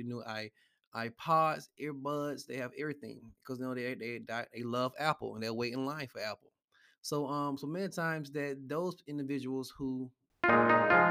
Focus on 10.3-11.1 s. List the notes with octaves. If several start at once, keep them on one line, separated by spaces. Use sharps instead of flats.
F4
A#2 G#3 D#4
D#4
F3 G#3 F4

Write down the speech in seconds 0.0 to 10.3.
new i iPods, earbuds. They have everything because you know they they they love Apple and they'll wait in line for Apple. So um so many times that those individuals who